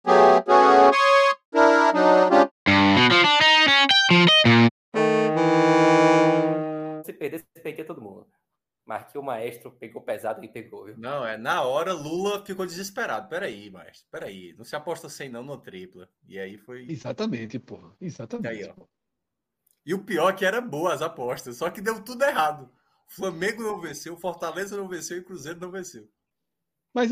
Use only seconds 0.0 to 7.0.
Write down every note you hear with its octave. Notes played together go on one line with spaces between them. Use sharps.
F#3 A3 B3 G4 G#4
A3 B3 C#4 F#4 G#4
C#5 C6 C#6 D#6
D4 E4 A#4
F#3 D4 D#4
G#3 C#4 D4 F4 G4
G2
B2
F3
D4
D#4
C#4
G5
F3
D#5
A#2
D#3 A3
E3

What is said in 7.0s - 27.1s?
se perdesse, perdia todo mundo. Mas que o maestro pegou pesado e pegou, viu? Não, é na hora Lula ficou desesperado. Peraí, maestro, peraí. Não se aposta sem não no tripla. E aí foi. exatamente, porra. Exatamente. Aí, ó. porra. E o pior é que era boa as apostas, só que deu tudo errado. O Flamengo não venceu, o Fortaleza não venceu e o Cruzeiro não venceu. Mas,